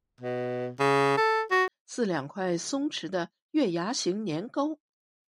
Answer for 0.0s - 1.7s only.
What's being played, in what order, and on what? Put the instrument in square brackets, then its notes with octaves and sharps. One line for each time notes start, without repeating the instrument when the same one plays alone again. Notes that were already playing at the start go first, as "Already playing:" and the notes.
[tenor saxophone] B2
C#3
A4
F#4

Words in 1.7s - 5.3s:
似两块松弛的月牙形年糕。